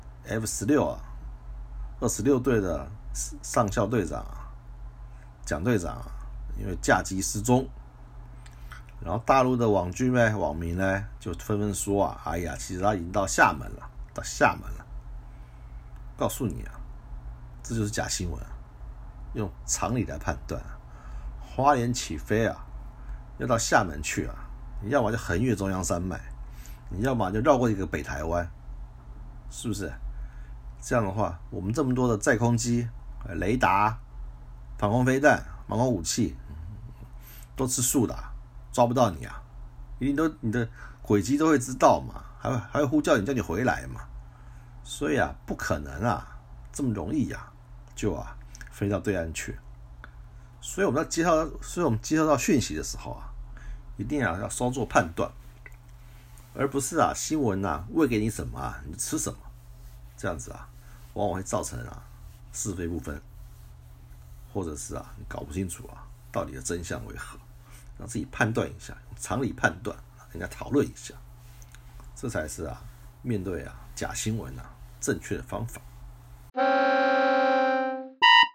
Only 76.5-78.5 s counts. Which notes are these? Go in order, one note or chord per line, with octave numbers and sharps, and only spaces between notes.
C4 C#4
A#5 B5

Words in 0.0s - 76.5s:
F 十六啊。二十六队的上校队长蒋队长，因为驾机失踪，然后大陆的网剧呢、网民呢，就纷纷说啊：“哎呀，其实他已经到厦门了，到厦门了。”告诉你啊，这就是假新闻。用常理来判断，花莲起飞啊，要到厦门去啊，你要么就横越中央山脉，你要么就绕过一个北台湾，是不是？这样的话，我们这么多的载空机、雷达、防空飞弹、防空武器，都吃素的，抓不到你啊，一定都你的轨迹都会知道嘛，还会还会呼叫你叫你回来嘛，所以啊，不可能啊，这么容易呀，就啊飞到对岸去。所以我们要接到，所以我们接收到讯息的时候啊，一定要要稍作判断，而不是啊新闻呐喂给你什么啊你吃什么，这样子啊，往往会造成啊是非不分，或者是啊你搞不清楚啊到底的真相为何，让自己判断一下，用常理判断，跟人家讨论一下，这才是啊面对啊假新闻啊正确的方法。